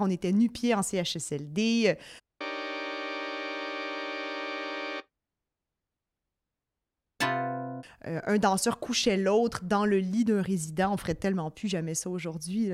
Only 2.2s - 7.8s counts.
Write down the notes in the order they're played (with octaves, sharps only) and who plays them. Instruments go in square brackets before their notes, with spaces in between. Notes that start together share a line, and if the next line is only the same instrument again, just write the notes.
[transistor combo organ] D4 D#4 G4 A#4 C#5 D5
[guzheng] C3 F4 B4 F#5 A5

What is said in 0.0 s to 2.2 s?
On était nu-pieds en CHSLD.